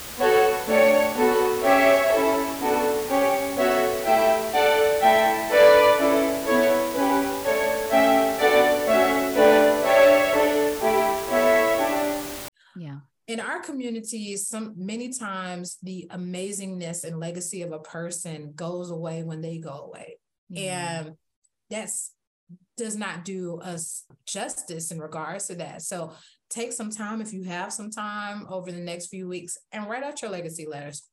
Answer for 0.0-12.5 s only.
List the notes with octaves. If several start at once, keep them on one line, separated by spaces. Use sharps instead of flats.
B3 F#4 A4 C#5
A3 D4 G4 C#5
B3 F#4 A4
C#4 G4 C#5 E5
C#4 E4 A4
B3 D4 F#4 A4
C#4 G4 C#5
B3 F#4 A4 C#5 E5
A3 E4 G4 E5 G5
D4 A4 D5 F#5
A3 E4 A4 E5 G5
D4 A4 B4 D5
C#4 E4 A4
B3 E4 A4 C#5
C#4 G4 B4
A3 D4 A4 C#5
A3 C#4 G4 E5 G5
B3 D4 F#4 A4 D5 F#5
A3 C#4 F#4 C#5 E5
A3 D4 G4 B4 D5
D4 G4 C#5 E5
D4 A4
A3 E4 G4
B3 E4 A4 C#5 E5
D4 G4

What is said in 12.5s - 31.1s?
Yeah. In our communities some many times the amazingness and legacy of a person goes away when they go away and that's does not do us justice in regards to that. So take some time if you have some time over the next few weeks and write out your legacy letters.